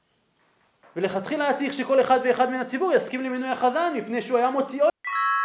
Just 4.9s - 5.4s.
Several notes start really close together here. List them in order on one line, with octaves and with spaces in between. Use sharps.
B6 C#6 A#6 E6 G#6